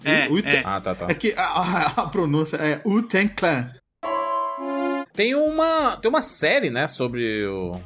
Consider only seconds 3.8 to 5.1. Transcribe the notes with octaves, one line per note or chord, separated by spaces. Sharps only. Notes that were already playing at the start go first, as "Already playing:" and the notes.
E4 C#5 B5 C6
C#4 F4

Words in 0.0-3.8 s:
É, é. Ah, tá, tá. É que a, a- a pronúncia é Wu-Tang Clan.